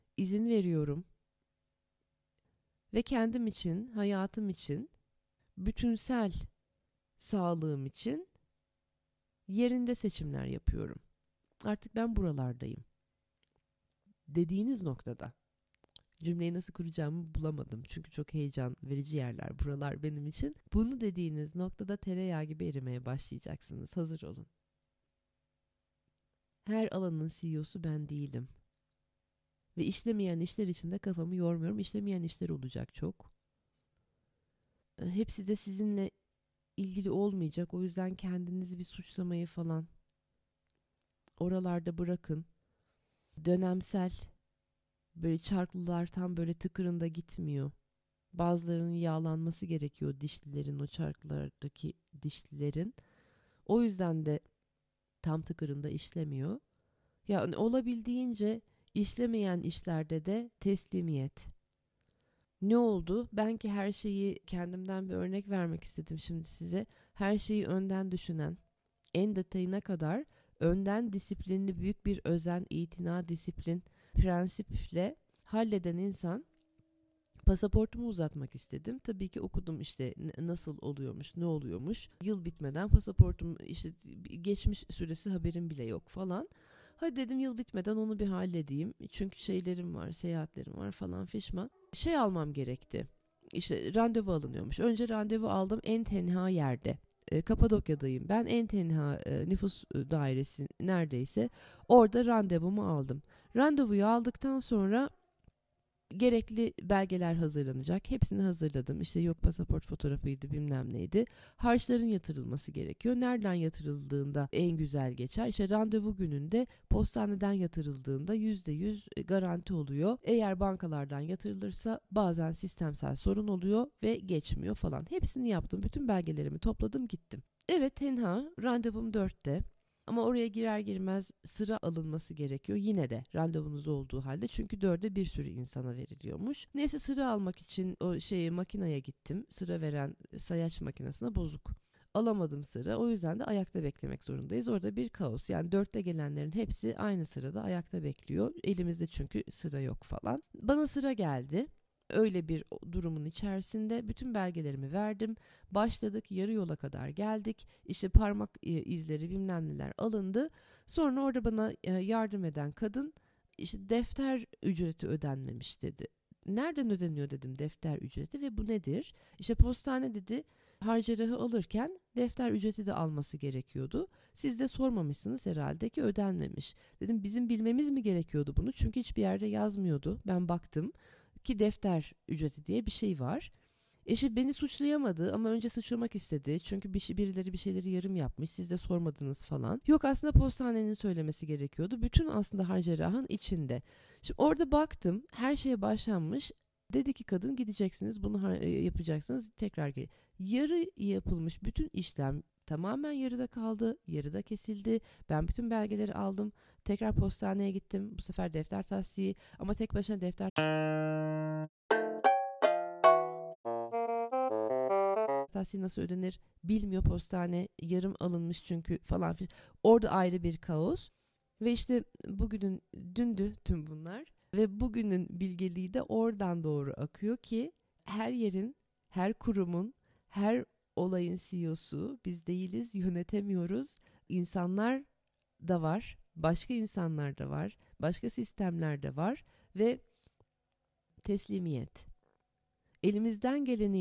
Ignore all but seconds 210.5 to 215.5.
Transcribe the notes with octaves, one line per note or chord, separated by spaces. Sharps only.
D#3
D#3 F3 A3
C#5 G5
F3 D#5 F5
E3 E4 F#4
A#2
A#3
A#3
C4
A2
C3
G3
A3
C#3